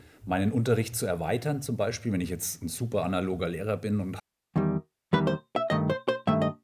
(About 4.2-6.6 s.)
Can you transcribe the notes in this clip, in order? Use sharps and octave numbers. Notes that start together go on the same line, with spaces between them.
E2 D#3 G3
E2 D#3 G3 B4
C5
E5
G2 D#3 A3 D#5
C5
C5
G2 D#3 A3 E5
D#5